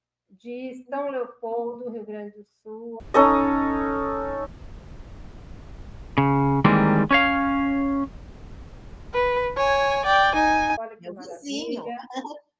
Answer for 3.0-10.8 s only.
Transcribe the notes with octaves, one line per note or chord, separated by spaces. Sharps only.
C#4 D#4 A4 D#5
C#3
D#3 E3 G3 G#3 A#3 C4
C#4 C#5 F5
B4
C#5 G#5
D5 G5
D#4 G#5